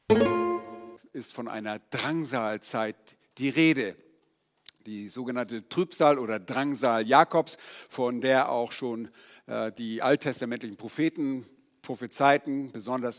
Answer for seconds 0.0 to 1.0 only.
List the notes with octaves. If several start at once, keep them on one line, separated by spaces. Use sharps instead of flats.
A3
A#3
C#5
F4